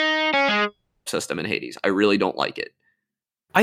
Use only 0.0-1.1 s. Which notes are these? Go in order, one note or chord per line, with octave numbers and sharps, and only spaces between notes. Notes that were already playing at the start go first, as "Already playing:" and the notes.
Already playing: D#4
C#4
G#3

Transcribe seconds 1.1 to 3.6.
system in Hades. I really don't like it. I